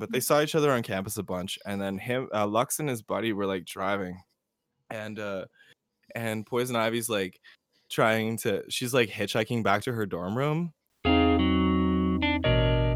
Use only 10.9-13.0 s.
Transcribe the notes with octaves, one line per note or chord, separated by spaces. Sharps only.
E2 C4 D#4 G#4 F5
F#3
D4
A1 B2 D4 A#4 C#5 D#5